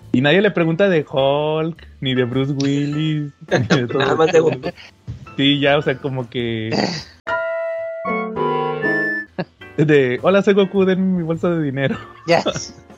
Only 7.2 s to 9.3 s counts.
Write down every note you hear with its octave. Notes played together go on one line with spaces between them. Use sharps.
E5 B5 F6 A#6
F#3 A3 B3 F5 C#6
F2 D#3 B3 F#4 G#4 B5
G#3 D#4 E4 A6